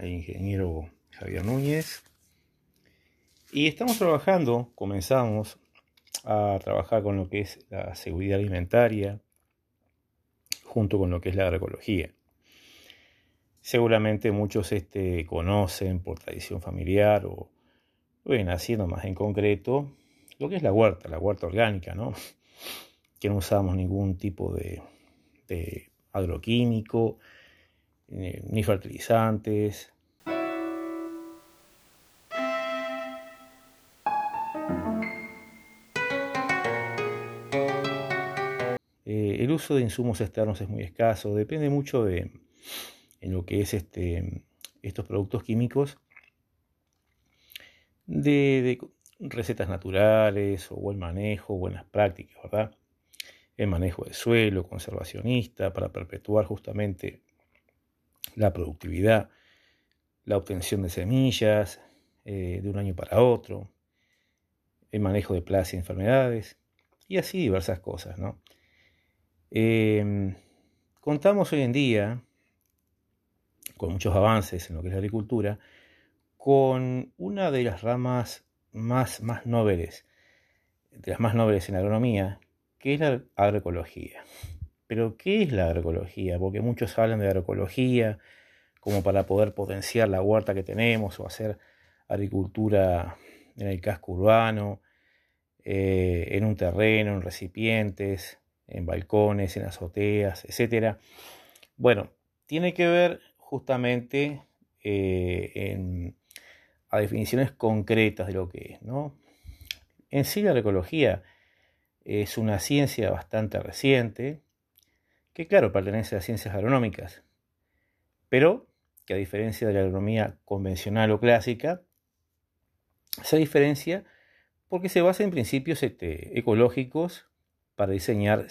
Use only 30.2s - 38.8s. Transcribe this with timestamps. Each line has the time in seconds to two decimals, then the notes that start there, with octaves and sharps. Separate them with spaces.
30.26 E4 F#4 C#5 D5 E5
32.31 C4 E5
34.06 G#5
34.34 A5
34.54 D#4
34.69 F2
34.85 A3
35.02 C7
35.96 B4
36.10 C#4
36.35 C4
36.49 F#4
36.64 A#2
36.98 G#4
37.52 C#3
37.68 G4
37.84 E5
38.10 F#4
38.37 G4
38.59 B2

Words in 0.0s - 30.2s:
el ingeniero Javier Núñez. Y estamos trabajando, comenzamos a trabajar con lo que es la seguridad alimentaria, junto con lo que es la agroecología. Seguramente muchos este, conocen por tradición familiar o ven haciendo más en concreto lo que es la huerta, la huerta orgánica, ¿no? Que no usamos ningún tipo de, agroquímico, ni fertilizantes.